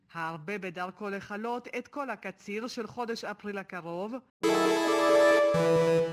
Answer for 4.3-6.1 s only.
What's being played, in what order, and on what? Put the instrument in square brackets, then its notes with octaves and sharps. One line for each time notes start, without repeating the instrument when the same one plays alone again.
[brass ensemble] D#3 F#3 A3 [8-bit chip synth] E4 G#4 A4
[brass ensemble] D5
[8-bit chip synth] E3 [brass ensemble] B4